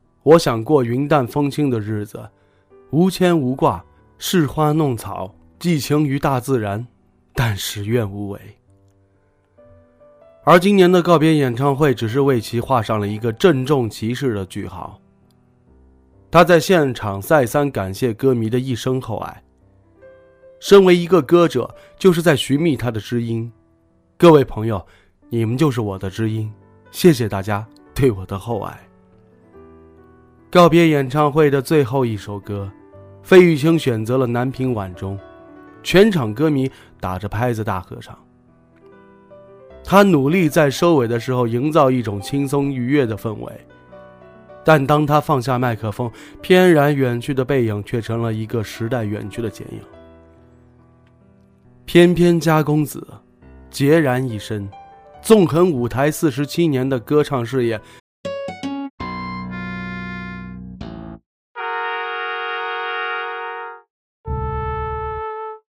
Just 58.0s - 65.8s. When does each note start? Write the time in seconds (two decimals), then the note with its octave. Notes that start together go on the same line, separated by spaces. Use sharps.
58.25 C#5
58.48 F#5
58.63 C#4
59.00 B1 F#2 F#3 B5 C6
59.52 F4
60.81 A1 D#2
61.58 F#4 G#4 A#4
64.27 D1 C2 A4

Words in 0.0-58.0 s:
我想过云淡风轻的日子，无牵无挂，侍花弄草，寄情于大自然，但使愿无违。”而今年的告别演唱会，只是为其画上了一个郑重其事的句号。他在现场再三感谢歌迷的一生厚爱。身为一个歌者，就是在寻觅他的知音。各位朋友。你们就是我的知音，谢谢大家对我的厚爱。告别演唱会的最后一首歌，费玉清选择了《南屏晚钟》，全场歌迷打着拍子大合唱。他努力在收尾的时候营造一种轻松愉悦的氛围，但当他放下麦克风，翩然远去的背影却成了一个时代远去的剪影。翩翩家公子，孑然一身。纵横舞台四十七年的歌唱事业，